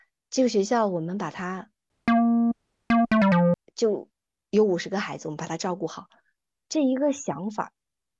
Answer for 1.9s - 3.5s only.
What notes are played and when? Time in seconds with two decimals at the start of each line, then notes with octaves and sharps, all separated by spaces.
2.08 A#3
2.90 A#3
3.11 A3
3.22 G3
3.32 F3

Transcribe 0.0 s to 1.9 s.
这个学校我们把它